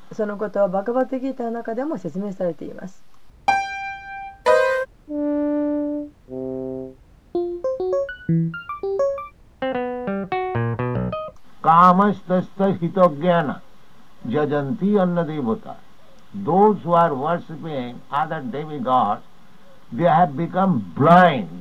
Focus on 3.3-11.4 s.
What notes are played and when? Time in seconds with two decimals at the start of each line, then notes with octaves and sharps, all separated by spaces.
3.48 G5
4.46 B4 C5 D#5
5.10 D4
6.30 C3
7.35 F4
7.64 C5
7.80 F#4
7.93 C#5
8.09 F#6
8.29 E3
8.54 F6
8.69 D6
8.83 G4
8.99 C#5
9.18 D6
9.62 C4
9.75 B3
10.07 G3
10.32 F#4
10.55 A#2
10.79 B2
10.95 B1
11.12 D#5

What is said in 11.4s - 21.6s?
Kamastasya hitogyana jajanti anna devata. Those who are worshipping other demigods, they have become blind.